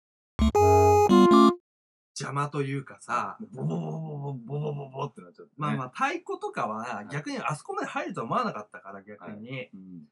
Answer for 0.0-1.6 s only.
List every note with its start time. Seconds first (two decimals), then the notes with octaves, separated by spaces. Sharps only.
0.39 C#2 A3
0.55 F#2 G#4 G#5
1.09 G3 B3 F4
1.31 A3 C#4 D6